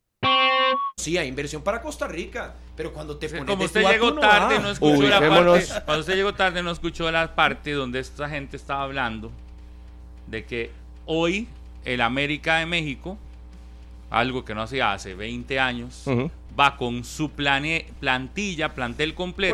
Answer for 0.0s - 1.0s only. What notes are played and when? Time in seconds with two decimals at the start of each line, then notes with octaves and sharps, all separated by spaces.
0.24 C4 C#6